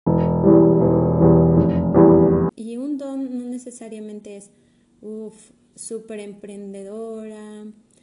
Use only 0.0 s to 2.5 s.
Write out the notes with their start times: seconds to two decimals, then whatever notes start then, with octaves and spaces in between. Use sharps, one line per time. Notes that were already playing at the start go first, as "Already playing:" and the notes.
0.06 E1
0.44 E2 E3 G3
0.81 E1
1.19 E2 E3 G3
1.57 F1
1.94 E2 E3 G3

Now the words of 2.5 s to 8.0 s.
Y un don no necesariamente es, uff, súper emprendedora